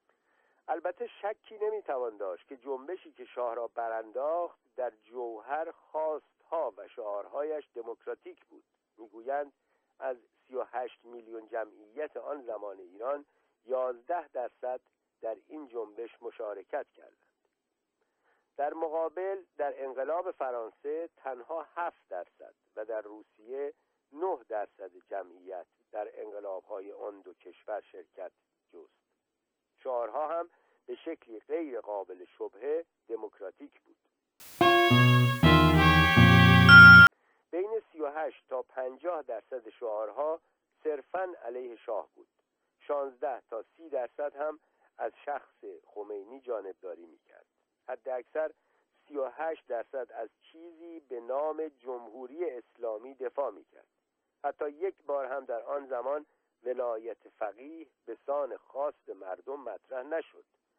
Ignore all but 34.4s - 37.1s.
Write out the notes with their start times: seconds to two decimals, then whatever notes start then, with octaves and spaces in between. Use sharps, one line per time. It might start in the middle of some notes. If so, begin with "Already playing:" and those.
34.61 F4 C#5
34.91 B2
35.43 E2 D#3 F4 E5
35.76 G4 C#5
36.17 F2 A#2
36.69 F6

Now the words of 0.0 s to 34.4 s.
البته شکی نمی‌توان داشت که جنبشی که شاه را برانداخت در جوهر خواستها و شعارهایش دموکراتیک بود. می‌گویند از 38 میلیون جمعیت آن زمان ایران 11 درصد در این جنبش مشارکت کردند. در مقابل در انقلاب فرانسه تنها هفت درصد و در روسیه نه درصد جمعیت در انقلاب های آن دو کشور شرکت جست. شعارها هم به شکلی غیر قابل شبهه دموکراتیک بود.